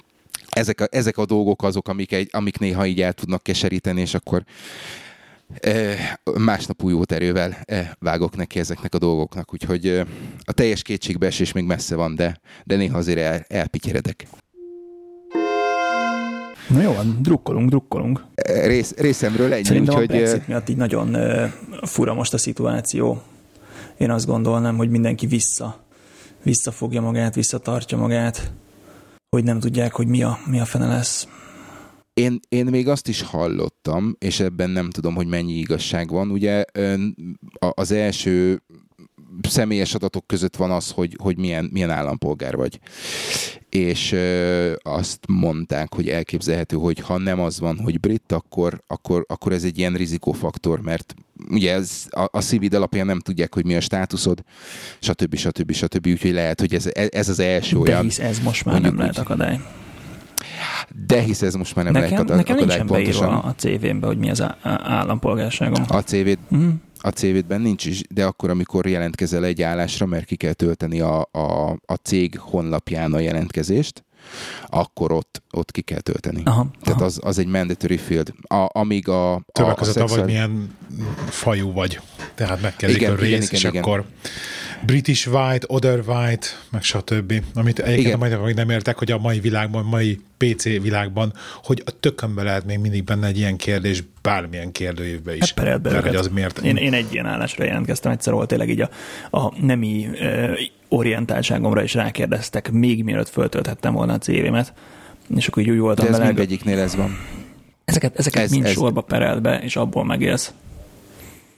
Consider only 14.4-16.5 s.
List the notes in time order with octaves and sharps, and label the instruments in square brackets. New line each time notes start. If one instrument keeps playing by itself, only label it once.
[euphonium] F4
[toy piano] E4 [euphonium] G#4 [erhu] C5 [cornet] F5
[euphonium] A#3